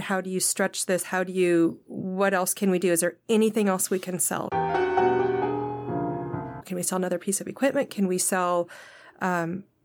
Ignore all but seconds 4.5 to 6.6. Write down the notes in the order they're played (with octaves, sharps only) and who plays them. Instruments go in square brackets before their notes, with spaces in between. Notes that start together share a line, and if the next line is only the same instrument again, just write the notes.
[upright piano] E2 G4 G5
F5
F#4 F#5
B2 G3 B3 F#4 F#5
G4 G5
E1 G#4 G#5
D2 C#3 F3 A#3
C2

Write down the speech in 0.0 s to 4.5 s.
How do you stretch this? How do you, what else can we do? Is there anything else we can sell?